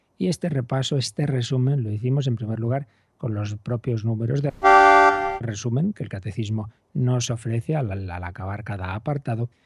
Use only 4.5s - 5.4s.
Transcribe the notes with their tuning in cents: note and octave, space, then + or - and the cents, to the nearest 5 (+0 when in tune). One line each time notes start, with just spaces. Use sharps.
D4 +0 G4 -15 F5 -10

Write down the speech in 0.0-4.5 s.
Y este repaso, este resumen, lo hicimos en primer lugar con los propios números de